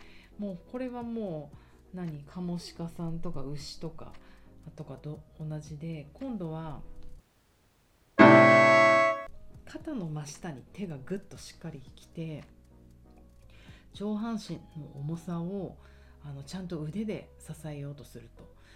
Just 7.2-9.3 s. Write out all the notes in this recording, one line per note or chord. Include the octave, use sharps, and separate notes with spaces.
A2 C3 D4 C#5 E5